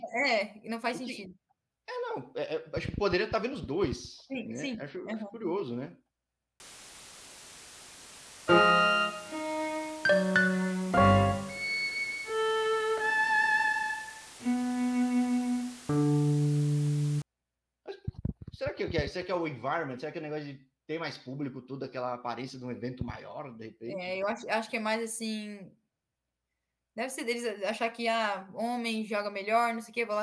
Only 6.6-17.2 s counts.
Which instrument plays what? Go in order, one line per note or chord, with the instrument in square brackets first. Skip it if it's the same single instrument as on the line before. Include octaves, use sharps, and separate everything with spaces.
[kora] F3 G#3 [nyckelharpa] D#5 [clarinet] F6
[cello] D#4
[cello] F#3 [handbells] D5 G6
[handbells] F#6 A6
[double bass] G1 [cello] G3 C4 [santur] C#5 F5
[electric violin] C#7
A4
A5
[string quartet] B3
[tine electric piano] D3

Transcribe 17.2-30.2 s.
Mas, será que, é, será que é o environment? Será que é o negócio de ter mais público, toda aquela aparência de um evento maior, de repente? É, eu acho, acho que é mais assim. Deve ser deles achar que ah, homem joga melhor, não sei o que, vou lá